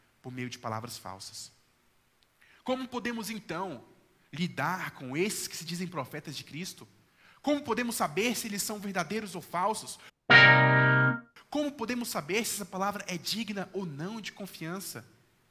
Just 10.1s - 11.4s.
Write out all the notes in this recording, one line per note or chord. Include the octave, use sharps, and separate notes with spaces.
C3 G3 A#3 D#4 A#4